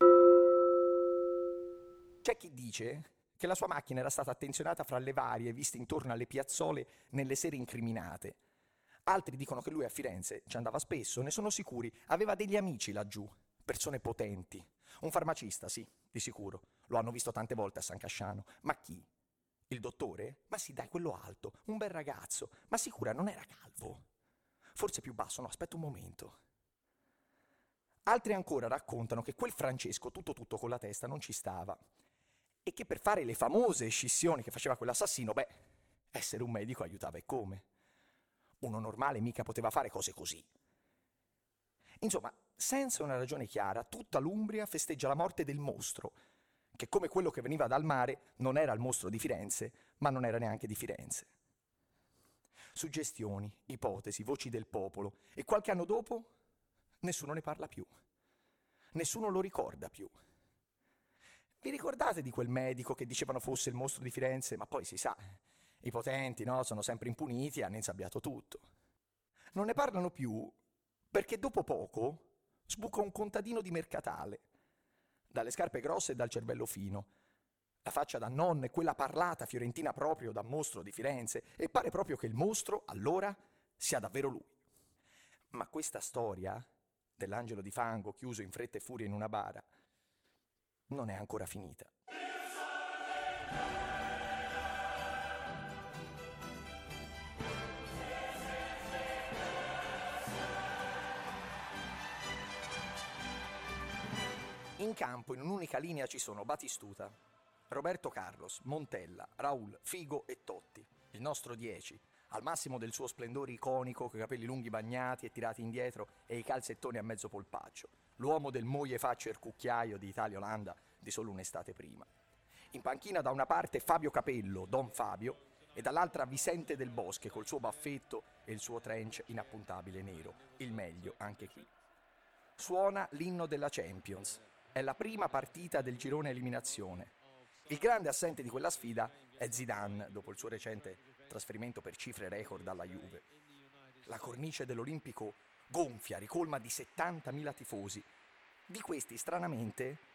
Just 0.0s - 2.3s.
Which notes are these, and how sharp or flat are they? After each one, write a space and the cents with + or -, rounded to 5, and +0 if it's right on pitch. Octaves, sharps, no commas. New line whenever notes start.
F4 +20 C5 +0 E6 +0